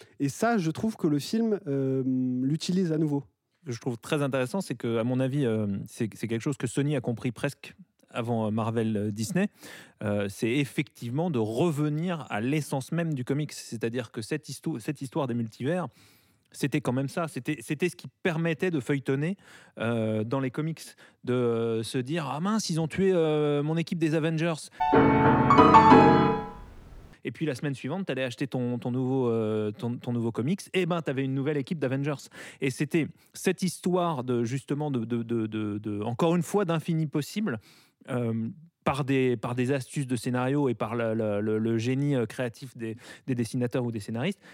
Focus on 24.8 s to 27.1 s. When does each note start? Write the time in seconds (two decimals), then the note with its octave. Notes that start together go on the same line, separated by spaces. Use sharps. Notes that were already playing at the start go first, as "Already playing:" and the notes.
Already playing: F#5 A5
24.92 F#1 E2 B2 A3 C#4
25.25 F#1 E2 B2 A3 C#4
25.50 C#6
25.58 F#1 F#2 D#3 F#3 A3 B5 D#6
25.74 A5 C#6
25.90 F#1 F#2 D#3 F#3 A3 G#5 B5